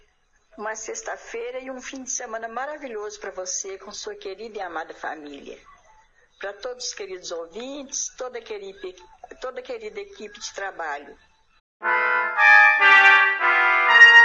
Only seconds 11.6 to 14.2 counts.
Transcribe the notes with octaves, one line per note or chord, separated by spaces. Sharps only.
G#3 A3 F4 B4
D#5 G#5 A5 D6
C#4 D4 G4
B3 E4 F4 G4 B4
A3 A#3 A#5